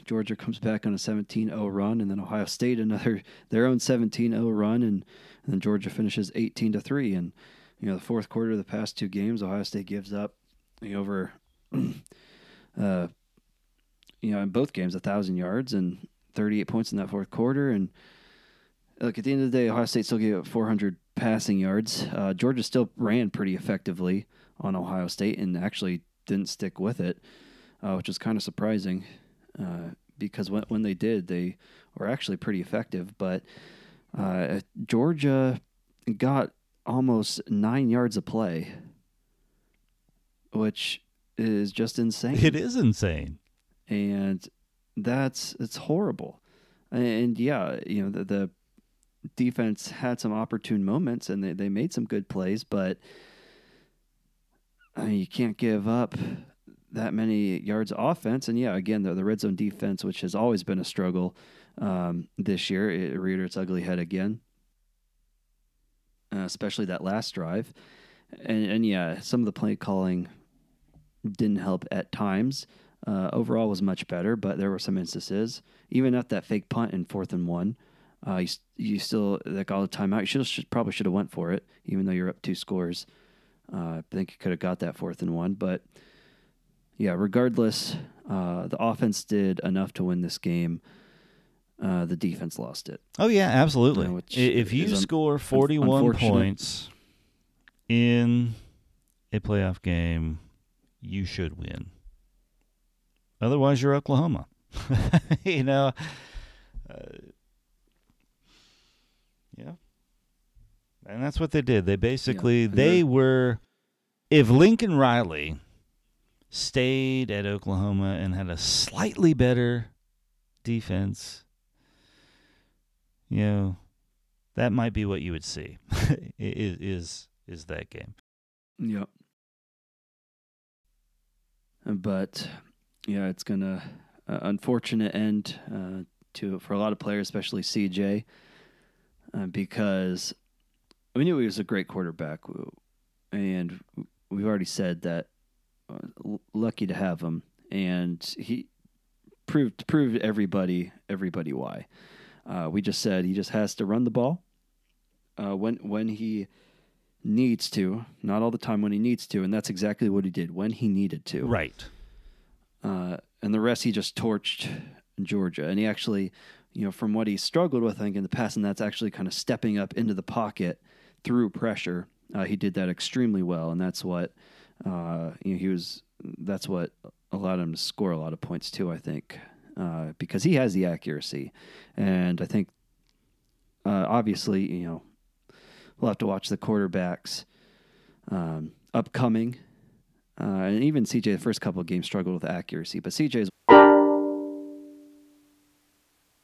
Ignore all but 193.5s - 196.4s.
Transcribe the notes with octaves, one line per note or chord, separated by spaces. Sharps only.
D4 G4 A#4 A#5 B5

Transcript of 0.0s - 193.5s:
Georgia comes back on a 17 0 run, and then Ohio State another their own 17 0 run, and, and then Georgia finishes 18 to 3. And, you know, the fourth quarter of the past two games, Ohio State gives up you know, over, uh, you know, in both games, a 1,000 yards and 38 points in that fourth quarter. And, look, at the end of the day, Ohio State still gave up 400 passing yards. Uh, Georgia still ran pretty effectively on Ohio State and actually didn't stick with it, uh, which was kind of surprising uh, because when, when they did, they were actually pretty effective. But uh, Georgia got almost nine yards of play, which is just insane. It is insane. And that's it's horrible. And yeah, you know, the, the defense had some opportune moments and they, they made some good plays, but Mean, you can't give up that many yards offense. And yeah, again, the, the red zone defense, which has always been a struggle um, this year, it reared its ugly head again, uh, especially that last drive. And, and yeah, some of the play calling didn't help at times. Uh, overall was much better, but there were some instances, even at that fake punt in fourth and one, uh, you, you still like all the timeout. You should, should probably should have went for it, even though you're up two scores. Uh, I think he could have got that fourth and one, but yeah, regardless, uh, the offense did enough to win this game. Uh, the defense lost it. Oh yeah, absolutely. You know, if you score forty-one points in a playoff game, you should win. Otherwise, you're Oklahoma. you know, uh, yeah. And that's what they did. They basically Yeah. they were if Lincoln Riley stayed at Oklahoma and had a slightly better defense, you know, that might be what you would see. is is is that game. Yep. But yeah, it's gonna uh, unfortunate end uh, to for a lot of players, especially CJ, uh, because we knew he was a great quarterback, and we've already said that uh, lucky to have him, and he proved proved everybody everybody why. Uh, we just said he just has to run the ball uh, when when he needs to, not all the time when he needs to, and that's exactly what he did when he needed to. Right. Uh, and the rest he just torched Georgia, and he actually, you know, from what he struggled with, I think in the past, and that's actually kind of stepping up into the pocket through pressure. Uh, he did that extremely well, and that's what uh, you know, he was. That's what allowed him to score a lot of points too. I think uh, because he has the accuracy, and I think uh, obviously you know we'll have to watch the quarterbacks um, upcoming. Uh, and even CJ, the first couple of games struggled with accuracy, but CJ is